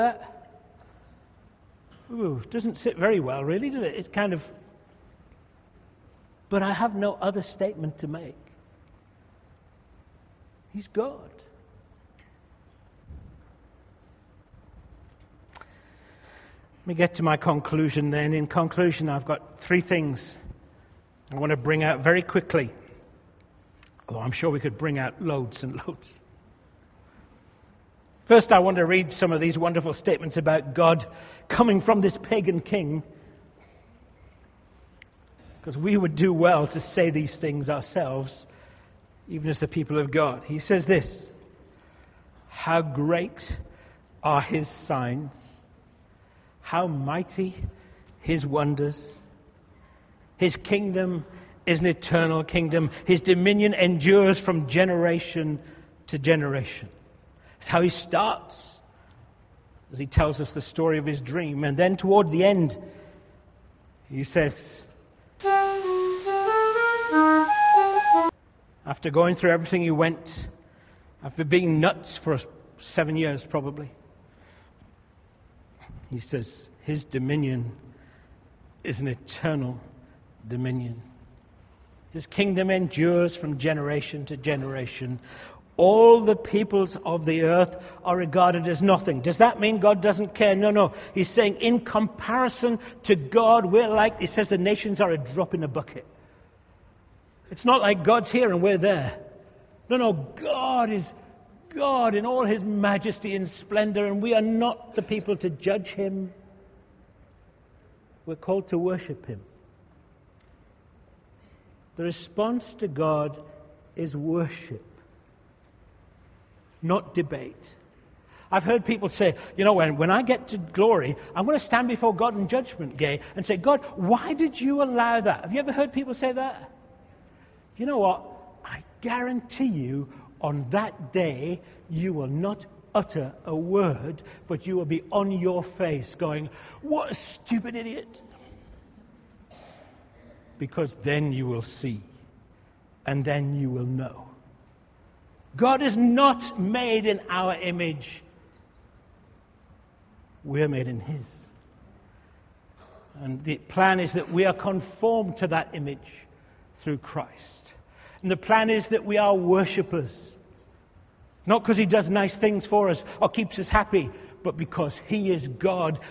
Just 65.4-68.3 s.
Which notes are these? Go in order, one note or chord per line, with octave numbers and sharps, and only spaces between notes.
G4
F#4
G4
A4
A#4
A#4
D#4
G#5
G4
G#5
E4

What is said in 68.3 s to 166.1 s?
after going through everything he went, after being nuts for seven years probably, he says, His dominion is an eternal dominion. His kingdom endures from generation to generation. All the peoples of the earth are regarded as nothing. Does that mean God doesn't care? No, no. He's saying, in comparison to God, we're like, he says the nations are a drop in a bucket. It's not like God's here and we're there. No, no, God is God in all his majesty and splendor, and we are not the people to judge him. We're called to worship him. The response to God is worship, not debate. I've heard people say, you know, when, when I get to glory, I'm going to stand before God in judgment day and say, God, why did you allow that? Have you ever heard people say that? You know what? I guarantee you, on that day, you will not utter a word, but you will be on your face going, What a stupid idiot! Because then you will see, and then you will know. God is not made in our image, we're made in His. And the plan is that we are conformed to that image through Christ. And the plan is that we are worshippers. Not because he does nice things for us or keeps us happy, but because he is God